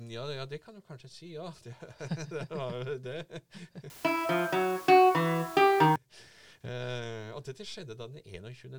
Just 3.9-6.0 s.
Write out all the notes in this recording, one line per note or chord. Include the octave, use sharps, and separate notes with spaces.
E4
F3
F#3
F#4
E3
G4
D#3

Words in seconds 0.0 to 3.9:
Ja, ja, det kan du kanskje si, ja. Det, det var det.